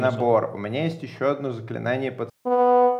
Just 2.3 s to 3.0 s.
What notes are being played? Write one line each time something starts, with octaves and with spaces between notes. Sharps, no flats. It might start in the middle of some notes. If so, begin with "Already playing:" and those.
B3